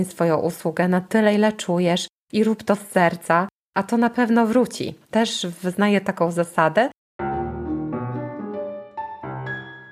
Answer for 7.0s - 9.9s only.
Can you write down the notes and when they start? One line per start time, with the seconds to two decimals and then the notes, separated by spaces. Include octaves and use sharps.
7.19 C#2
7.32 D#1
7.65 D#3
7.93 B2
8.15 D4
8.39 G#3
8.54 D5
8.97 A5
9.23 C2
9.46 G#6